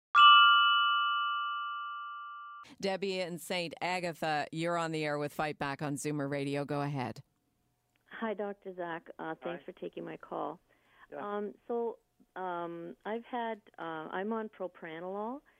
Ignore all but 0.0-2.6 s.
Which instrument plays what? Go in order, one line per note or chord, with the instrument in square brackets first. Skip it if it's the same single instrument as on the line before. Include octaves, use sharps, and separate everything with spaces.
[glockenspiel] D6 F6 E7 F#7